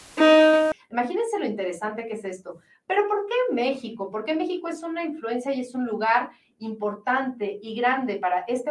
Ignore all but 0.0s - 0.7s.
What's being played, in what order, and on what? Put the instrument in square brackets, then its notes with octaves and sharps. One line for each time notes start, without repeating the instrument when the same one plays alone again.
[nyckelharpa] D#4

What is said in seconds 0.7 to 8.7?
imagínense lo interesante que es esto. Pero ¿por qué México? ¿Por qué México es una influencia y es un lugar importante y grande para este